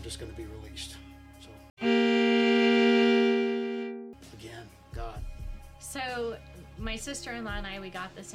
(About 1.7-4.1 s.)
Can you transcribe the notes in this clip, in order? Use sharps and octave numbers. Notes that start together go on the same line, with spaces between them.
A#3 G4